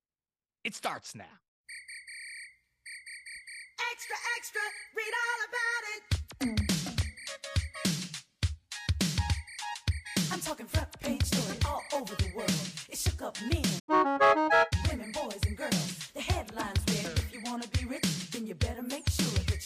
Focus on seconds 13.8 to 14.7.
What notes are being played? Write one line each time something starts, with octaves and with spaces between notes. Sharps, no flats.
D#4 F#4
C#4
G#4 C#5 E5 G#5
D#4
A#4 E5 G#5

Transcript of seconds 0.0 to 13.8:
It starts now. Extra, extra, read all about it. I'm talking front page story all over the world. It shook up men,